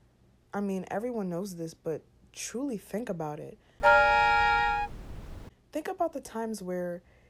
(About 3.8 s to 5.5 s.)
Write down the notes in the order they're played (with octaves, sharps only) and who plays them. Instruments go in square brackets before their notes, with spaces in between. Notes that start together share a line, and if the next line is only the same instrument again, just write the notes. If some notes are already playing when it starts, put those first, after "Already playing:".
[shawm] A#4 [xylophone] D5 A#5 F6 [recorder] G#5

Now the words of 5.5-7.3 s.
Think about the times where